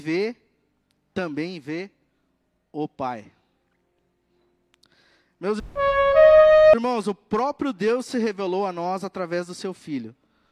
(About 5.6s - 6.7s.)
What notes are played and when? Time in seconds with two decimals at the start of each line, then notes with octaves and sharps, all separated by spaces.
5.77 C#5
6.15 D#5